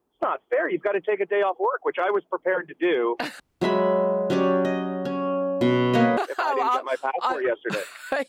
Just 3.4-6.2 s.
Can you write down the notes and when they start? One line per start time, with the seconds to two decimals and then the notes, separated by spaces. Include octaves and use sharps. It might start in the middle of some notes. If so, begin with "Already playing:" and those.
3.61 F#3 G#3 E5 B5
4.30 F#3 C#4 G4 D5
4.65 D#5
5.05 C#4
5.61 B2
5.94 A#3 B4 C#5 D#5